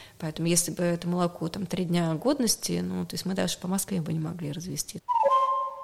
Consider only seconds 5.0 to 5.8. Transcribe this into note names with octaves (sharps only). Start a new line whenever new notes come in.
B5
A#5
A5
C#5
C6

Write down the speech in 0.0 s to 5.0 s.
Поэтому если бы это молоко там три дня годности, ну, то есть мы даже по Москве бы не могли развести.